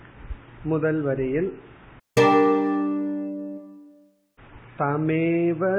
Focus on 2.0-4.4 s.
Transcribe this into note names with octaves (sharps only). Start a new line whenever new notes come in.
G3 D4 A#4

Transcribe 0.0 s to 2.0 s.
முதல் வரியில்